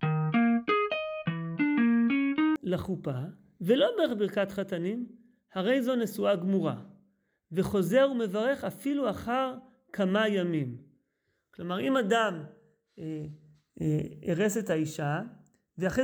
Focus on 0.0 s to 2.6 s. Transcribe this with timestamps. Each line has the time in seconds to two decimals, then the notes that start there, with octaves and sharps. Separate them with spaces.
0.03 D#3
0.34 A#3
0.69 G#4
0.92 D#5
1.27 E3
1.59 D4
1.77 A#3
2.10 C#4
2.38 D#4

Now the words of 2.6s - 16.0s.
לחופה, ולא ברך ברכת חתנים, הרי זו נשואה גמורה, וחוזר ומברך אפילו אחר כמה ימים. כלומר, אם אדם אה, אה, הרס את האישה, ואחרי